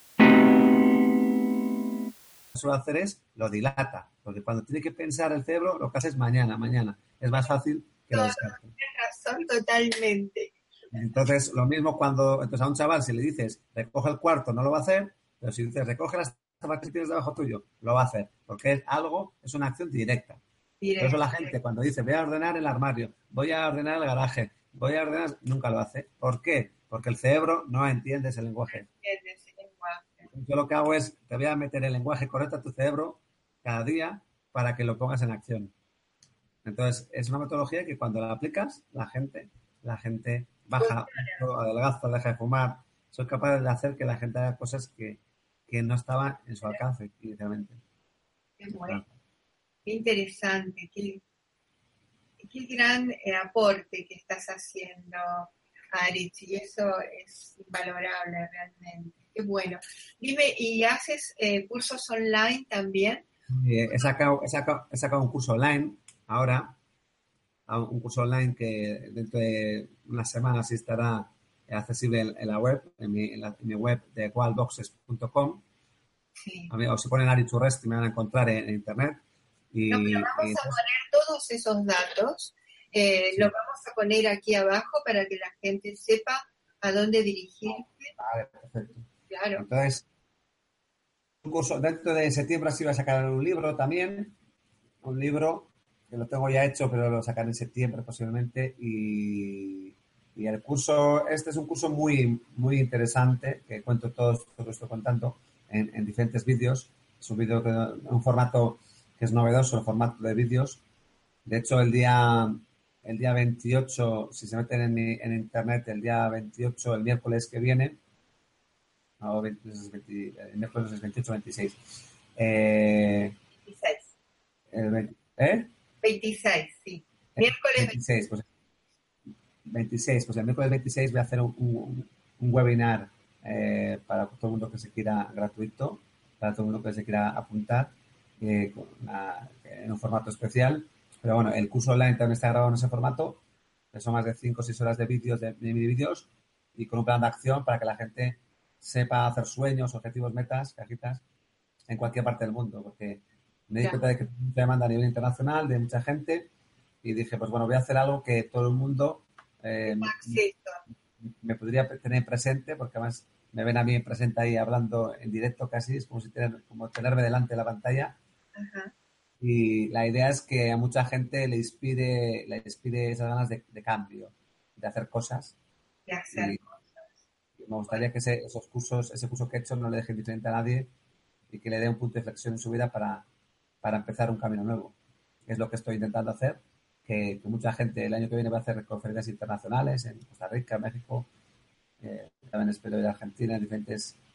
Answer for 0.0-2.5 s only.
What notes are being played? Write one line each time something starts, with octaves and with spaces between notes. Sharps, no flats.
A3 B3 C4 D#4 F#4 G4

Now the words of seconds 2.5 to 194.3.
suele hacer es lo dilata. Porque cuando tiene que pensar el cerebro, lo que hace es mañana, mañana. Es más fácil que lo descarte. Tienes razón totalmente. Entonces, lo mismo cuando entonces a un chaval, si le dices recoge el cuarto, no lo va a hacer, pero si dices recoge las zapatillas que tienes debajo tuyo, lo va a hacer, porque es algo, es una acción directa. Por eso la gente cuando dice voy a ordenar el armario, voy a ordenar el garaje, voy a ordenar, nunca lo hace. ¿Por qué? Porque el cerebro no entiende ese lenguaje. Yo lo que hago es, te voy a meter el lenguaje correcto a tu cerebro cada día para que lo pongas en acción. Entonces, es una metodología que cuando la aplicas, la gente, la gente baja, adelgaza, deja de fumar. Soy capaz de hacer que la gente haga cosas que, no estaban en su alcance inicialmente. Qué bueno. Qué interesante. Qué, qué gran eh, aporte que estás haciendo, Aritz, y eso es invalorable realmente. Qué bueno. Dime, ¿y haces eh, cursos online también? he, sacado, he, sacado, he sacado un curso online ahora un curso online que dentro de unas semanas estará accesible en, la web, en mi, web de qualboxes.com. Sí. O si ponen Ari Churresti me van a encontrar en, internet. Y, vamos a poner todos esos datos, eh, los vamos a poner aquí abajo para que la gente sepa a dónde dirigirse. Vale, perfecto. Claro. Entonces, un curso, dentro de septiembre así va a sacar un libro también, un libro que lo tengo ya hecho, pero lo sacaré en septiembre posiblemente. Y, el curso, este es un curso muy, muy interesante, que cuento todo, todo lo estoy contando en, diferentes vídeos. Es un vídeo, un formato que es novedoso, el formato de vídeos. De hecho, el día, el día 28, si se meten en, en internet, el día 28, el miércoles que viene, no, el miércoles es 28 26. Eh, 26. El 20, ¿Eh? 26, sí. Miércoles 26. Pues, 26, pues el miércoles 26 voy a hacer un, un, webinar eh, para todo el mundo que se quiera gratuito, para todo el mundo que se quiera apuntar eh, en un formato especial. Pero bueno, el curso online también está grabado en ese formato, que son más de 5 o 6 horas de vídeos, de, de mini vídeos, y con un plan de acción para que la gente sepa hacer sueños, objetivos, metas, cajitas en cualquier parte del mundo, porque me di cuenta de que mucha demanda a nivel internacional, de mucha gente, y dije, pues bueno, voy a hacer algo que todo el mundo eh, me, podría tener presente, porque además me ven a mí presente ahí hablando en directo casi, es como si tener, como tenerme delante de la pantalla. Y la idea es que a mucha gente le inspire, le inspire esas ganas de, cambio, de hacer cosas. De hacer cosas. me gustaría que ese, esos cursos, ese curso que he hecho no le deje indiferente a nadie y que le dé un punto de flexión en su vida para, para empezar un camino nuevo. Es lo que estoy intentando hacer, que, mucha gente el año que viene va a hacer conferencias internacionales en Costa Rica, México, eh, también espero ir a Argentina, en diferentes